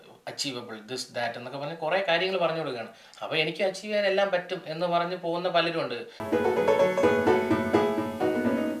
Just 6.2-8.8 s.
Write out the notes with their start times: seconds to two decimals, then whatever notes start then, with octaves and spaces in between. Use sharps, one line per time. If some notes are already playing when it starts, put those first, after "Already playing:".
Already playing: A2 E4 G#4 C#5
6.32 A2 G#4 B4
6.44 F#4 A4
6.56 F#3 G#4 B4
6.67 A4 C#5
6.79 F#3 A4 C#5
6.97 C#5
7.03 A2 G#4 B4
7.26 A2 F#4 A4
7.51 A2
7.73 A2 E4 G#4
7.98 A2
8.20 E3 D#4 F#4
8.35 B3
8.44 A2 C#4
8.57 D#4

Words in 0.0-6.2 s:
achievable this that എന്നൊക്കെ പറഞ്ഞ് കുറേ കാര്യങ്ങൾ പറഞ്ഞു കൊടുക്കുകയാണ്. അപ്പോൾ എനിക്ക് അച്ചീവ് ചെയ്യാൻ എല്ലാം പറ്റും എന്ന് പറഞ്ഞ് പോകുന്ന പലരും ഉണ്ട്.